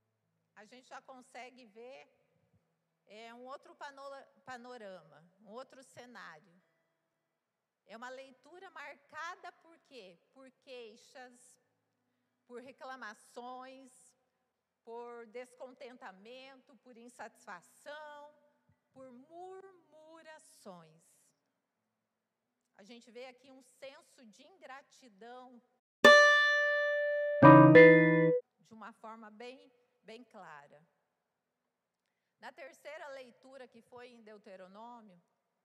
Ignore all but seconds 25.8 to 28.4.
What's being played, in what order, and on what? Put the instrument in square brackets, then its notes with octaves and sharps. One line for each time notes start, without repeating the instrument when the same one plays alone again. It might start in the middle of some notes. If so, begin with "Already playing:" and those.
[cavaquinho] D5 [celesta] D6
[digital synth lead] C#3 [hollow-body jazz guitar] E3 D#4 [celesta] B5 D6 G6
[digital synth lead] B4 [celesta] A6 C7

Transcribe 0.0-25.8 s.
a gente já consegue ver é, um outro panorama, um outro cenário. É uma leitura marcada por quê? Por queixas, por reclamações, por descontentamento, por insatisfação, por murmurações. A gente vê aqui um senso de ingratidão